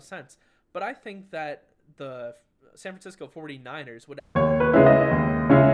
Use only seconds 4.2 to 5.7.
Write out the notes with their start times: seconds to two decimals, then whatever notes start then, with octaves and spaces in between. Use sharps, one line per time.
4.35 D#2 C#5
4.60 B4
4.73 C#3 G#3 C#4 E4
4.86 D#5
5.11 D#2
5.50 C#3 G#3 C#4 E4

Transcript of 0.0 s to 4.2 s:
of sense. But I think that the San Francisco 49ers would